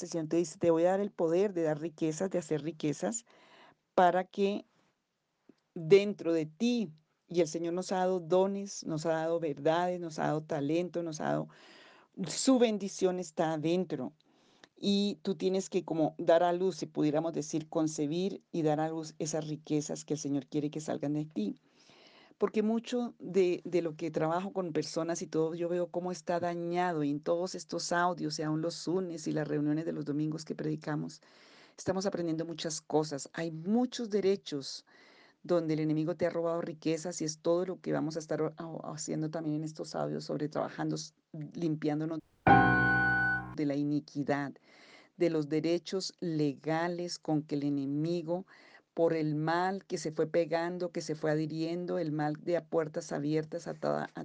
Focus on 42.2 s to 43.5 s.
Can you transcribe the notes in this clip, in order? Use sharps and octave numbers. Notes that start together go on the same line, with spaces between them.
B1 C3 F#5 G5 F#6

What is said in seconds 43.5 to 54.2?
de la iniquidad, de los derechos legales con que el enemigo por el mal que se fue pegando, que se fue adhiriendo, el mal de a puertas abiertas a, a